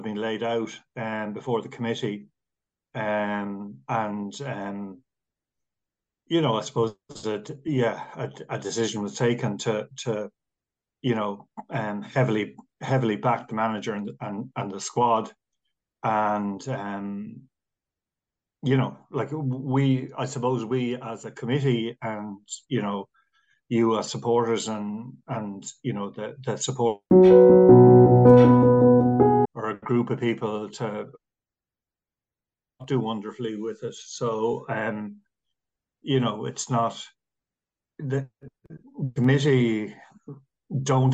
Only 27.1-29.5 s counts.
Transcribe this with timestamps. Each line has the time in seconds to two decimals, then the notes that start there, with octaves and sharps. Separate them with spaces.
27.11 F#3
27.30 B4
27.49 F#3
27.69 B2
27.87 F#3
28.06 B2
28.25 B3
28.45 B3
28.63 B3
28.81 B3
29.00 B3
29.20 G#4